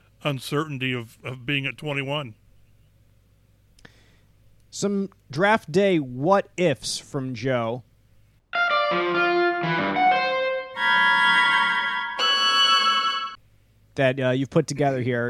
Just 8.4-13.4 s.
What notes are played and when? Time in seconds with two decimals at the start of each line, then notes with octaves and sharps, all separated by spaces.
8.55 F5
8.71 D5
8.91 F3
9.14 F4
9.63 E3
9.78 G2
9.96 F#5
10.11 C5
10.78 A#5 B5 C#6 F6 G6 G#6
12.19 C#6 E6 F#6 G#6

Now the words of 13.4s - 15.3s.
that uh, you've put together here.